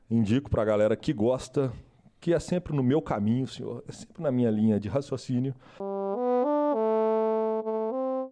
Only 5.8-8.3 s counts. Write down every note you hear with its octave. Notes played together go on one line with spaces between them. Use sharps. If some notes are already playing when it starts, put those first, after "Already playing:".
Already playing: G3
B3
D4
A3
A3
C4